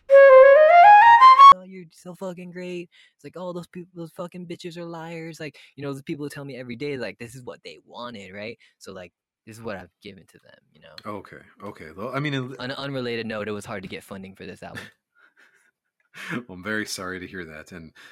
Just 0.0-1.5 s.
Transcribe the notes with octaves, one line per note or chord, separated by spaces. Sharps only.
C#5
C5
C#5
D#5
F5
G#5
A#5
C6
C#6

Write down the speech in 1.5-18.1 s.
Oh, you're so fucking great." It's like, "Oh, those people, those fucking bitches are liars." Like, you know, the people who tell me every day, like, this is what they wanted, right? So like, this is what I've given to them. You know. Okay, okay. Well, I mean, it- On an unrelated note, it was hard to get funding for this album. Well, I'm very sorry to hear that, and